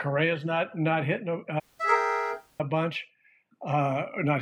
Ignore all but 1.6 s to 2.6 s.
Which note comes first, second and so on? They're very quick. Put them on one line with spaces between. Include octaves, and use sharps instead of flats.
E5 G#4 A#4 G5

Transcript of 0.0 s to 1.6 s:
Correa's not not hitting a,